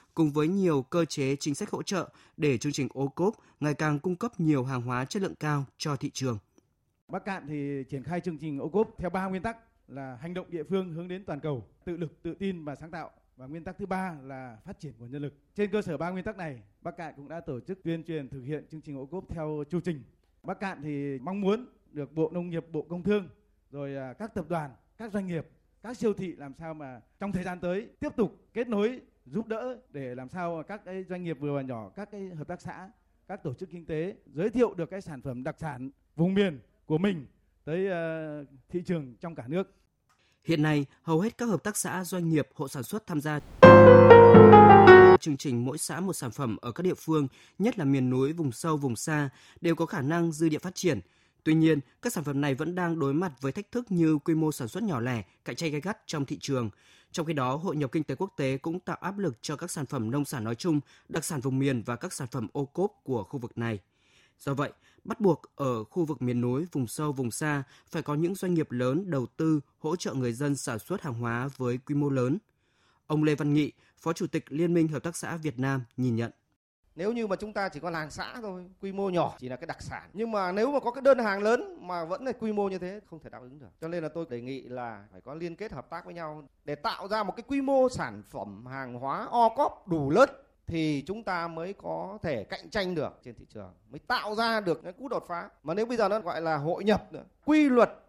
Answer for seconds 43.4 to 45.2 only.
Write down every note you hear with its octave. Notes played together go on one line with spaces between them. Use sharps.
G#1 G#2 F3 C5
B4
A#4
G#1 G#2 F3 A4
G#4
G4
F#4